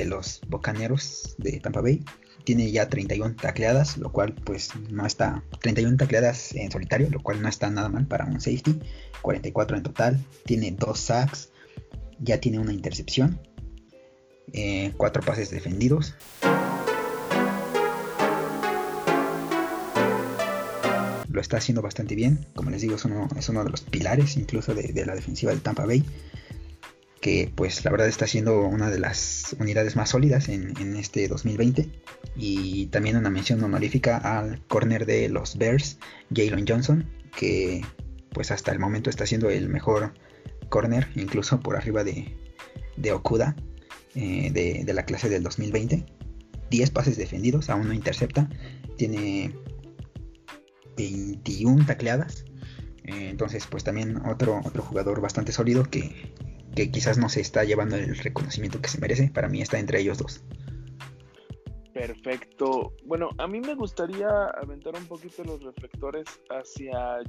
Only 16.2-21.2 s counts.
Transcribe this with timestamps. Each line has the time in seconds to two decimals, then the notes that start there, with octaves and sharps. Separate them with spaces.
16.42 C3 D#3 F#3 A#3 C#4 A#4 C5
16.87 A4 B4
17.31 E3 G3 B3 B4 C#5
17.74 G#4 A#4
18.19 D#3 G#3 C#4 G4 A4
18.63 F#4 G#4
19.07 E3 A3 C#4 F4 G4
19.51 E4 F#4
19.95 A#2 G3 C4 A4 B4
20.39 D5 E5
20.83 A#2 G3 C4 D#5 F5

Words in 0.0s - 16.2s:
de los Bocaneros de Tampa Bay. Tiene ya 31 tacleadas, lo cual pues no está 31 tacleadas en solitario, lo cual no está nada mal para un safety. 44 en total, tiene 2 sacks, ya tiene una intercepción, 4 eh, pases defendidos,